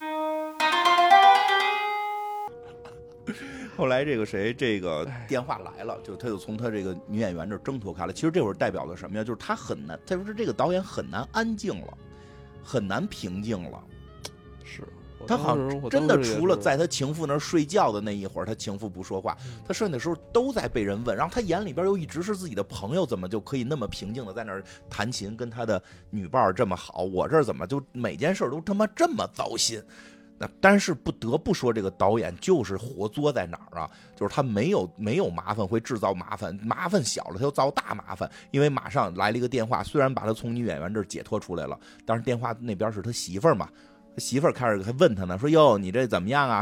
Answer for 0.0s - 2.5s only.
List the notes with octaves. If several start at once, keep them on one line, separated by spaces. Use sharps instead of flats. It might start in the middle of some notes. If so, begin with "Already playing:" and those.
Already playing: D#4
D#4
F4
F4
F4
G4
B4
G#4
G4
G#4